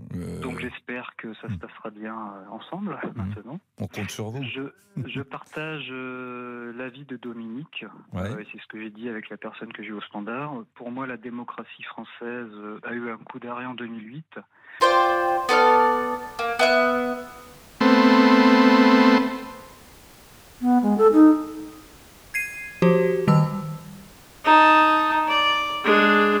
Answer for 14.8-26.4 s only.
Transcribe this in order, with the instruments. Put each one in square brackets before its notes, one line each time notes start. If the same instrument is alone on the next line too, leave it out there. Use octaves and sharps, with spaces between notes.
[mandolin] F4 C5 D5 G5
B3 A4 D5 F6
A#3
B3 E5 F#6
[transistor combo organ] A3 B3 C4
[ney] B3
G#3
A4
D#4
[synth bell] G#6 C7 D#7
F3 F#4 G4 C5
D#3 G3 A5 E6
[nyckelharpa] D#4 A5
D5
G#3 D4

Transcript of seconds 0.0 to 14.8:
Euh, Donc j'espère que ça se passera bien euh, ensemble maintenant. on compte sur vous. Je, je partage euh, l'avis de Dominique, Ouais. Euh, et c'est ce que j'ai dit avec la personne que j'ai au standard. Pour moi, la démocratie française a eu un coup d'arrêt en 2008